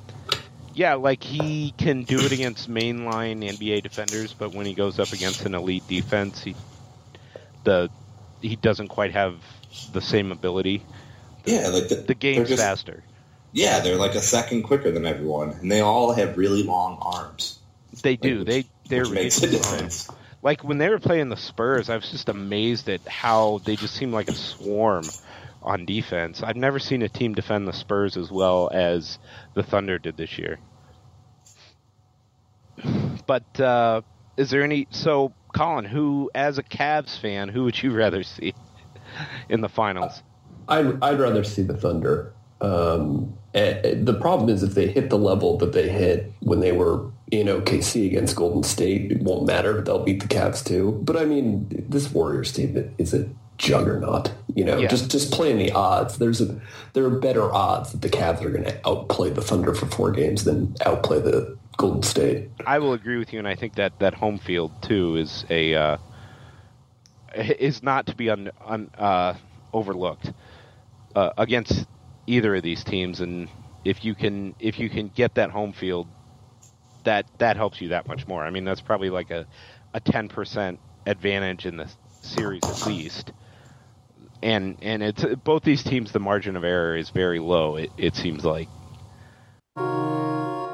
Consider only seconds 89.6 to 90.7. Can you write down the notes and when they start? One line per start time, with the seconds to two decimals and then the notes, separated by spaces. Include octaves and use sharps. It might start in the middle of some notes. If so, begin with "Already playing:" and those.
89.77 C3 D#3 F4 F#4 A#4 C#5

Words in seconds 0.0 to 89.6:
Yeah, like he can do it against mainline NBA defenders, but when he goes up against an elite defense, he the he doesn't quite have the same ability. Yeah, like the, The game's just- faster. Yeah, they're like a second quicker than everyone, and they all have really long arms. They do. Which- they they're which makes a difference. Like when they were playing the Spurs, I was just amazed at how they just seemed like a swarm on defense. I've never seen a team defend the Spurs as well as the Thunder did this year. But uh, is there any? So, Colin, who, as a Cavs fan, who would you rather see in the finals? I'd, I'd rather see the Thunder. Um, and- and the problem is if they hit the level that they hit when they were in OKC against Golden State, it won't matter. They'll beat the Cavs too. But I mean, this Warriors team is a juggernaut. You know, Yeah. just just playing the odds. There's a there are better odds that the Cavs are going to outplay the Thunder for four games than outplay the Golden State. I will agree with you, and I think that that home field too is a uh, is not to be un, un, uh, overlooked uh, against either of these teams. And if you can if you can get that home field, that that helps you that much more. I mean, that's probably like a a ten percent advantage in the series at least. And and it's both these teams. The margin of error is very low. It it seems like.